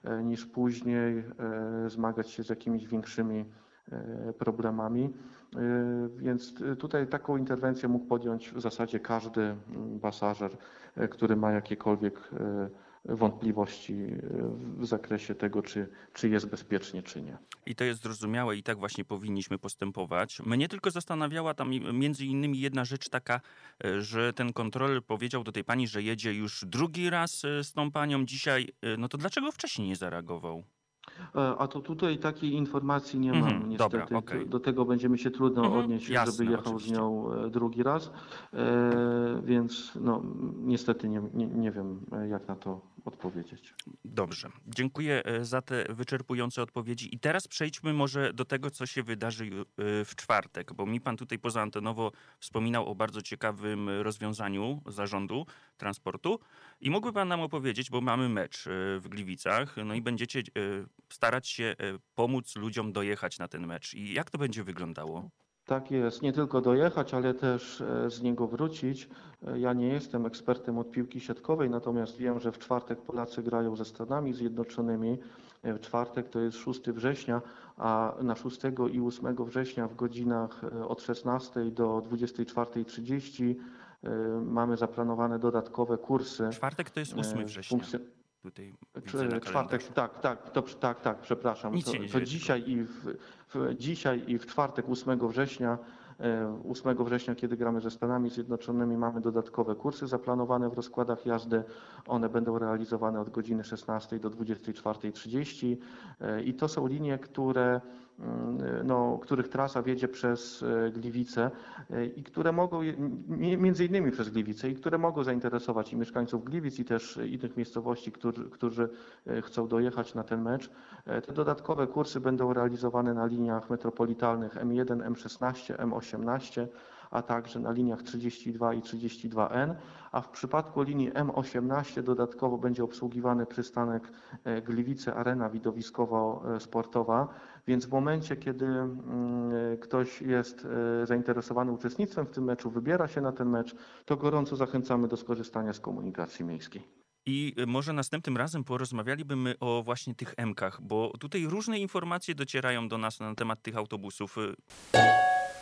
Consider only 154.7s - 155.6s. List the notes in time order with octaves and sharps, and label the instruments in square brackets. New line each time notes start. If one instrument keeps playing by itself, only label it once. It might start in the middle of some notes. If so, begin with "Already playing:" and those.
[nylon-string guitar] C#5 F#5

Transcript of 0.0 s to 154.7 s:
niż później zmagać się z jakimiś większymi problemami. E, więc tutaj taką interwencję mógł podjąć w zasadzie każdy pasażer, e, który ma jakiekolwiek wątpliwości w zakresie tego, czy, czy jest bezpiecznie, czy nie. I to jest zrozumiałe i tak właśnie powinniśmy postępować. Mnie tylko zastanawiała tam między innymi jedna rzecz taka, że ten kontroler powiedział do tej pani, że jedzie już drugi raz z tą panią dzisiaj. No to dlaczego wcześniej nie zareagował? E, a to tutaj takiej informacji nie mam mhm, niestety. Dobra, okay. Do tego będziemy się trudno mhm, odnieść, jasne, żeby jechał oczywiście. z nią e, drugi raz. E, więc no, niestety nie, nie, nie wiem, jak na to odpowiedzieć. Dobrze. Dziękuję za te wyczerpujące odpowiedzi. I teraz przejdźmy może do tego, co się wydarzy w czwartek, bo mi pan tutaj poza antenowo wspominał o bardzo ciekawym rozwiązaniu zarządu transportu. I mógłby pan nam opowiedzieć, bo mamy mecz w Gliwicach, no i będziecie starać się e, pomóc ludziom dojechać na ten mecz. I jak to będzie wyglądało? Tak jest, nie tylko dojechać, ale też e, z niego wrócić. E, ja nie jestem ekspertem od piłki siatkowej, natomiast wiem, że w czwartek Polacy grają ze Stanami Zjednoczonymi. W czwartek to jest 6 września, a na 6 i 8 września w godzinach od 16 do 24.30 mamy zaplanowane dodatkowe kursy. Czwartek to jest 8 września tutaj Czwartek, tak, tak, to, tak, tak, przepraszam. Nic to, nie to dzisiaj, i w, w, dzisiaj i w czwartek 8 września 8 e, września, kiedy gramy ze Stanami Zjednoczonymi, mamy dodatkowe kursy zaplanowane w rozkładach jazdy. One będą realizowane od godziny 16 do 24.30 e, i to są linie, które no, których trasa wiedzie przez e, Gliwice i które mogą, między innymi przez Gliwice, i które mogą zainteresować i mieszkańców Gliwic, i też innych miejscowości, którzy, którzy chcą dojechać na ten mecz. Te dodatkowe kursy będą realizowane na liniach metropolitalnych M1, M16, M8, 18, a także na liniach 32 i 32N, a w przypadku linii M18 dodatkowo będzie obsługiwany przystanek e, Gliwice Arena widowiskowo-sportowa, więc w momencie, kiedy mm, e, ktoś jest e, zainteresowany uczestnictwem w tym meczu, wybiera się na ten mecz, to gorąco zachęcamy do skorzystania z komunikacji miejskiej. I może następnym razem porozmawialibyśmy o właśnie tych M-kach, bo tutaj różne informacje docierają do nas na temat tych autobusów.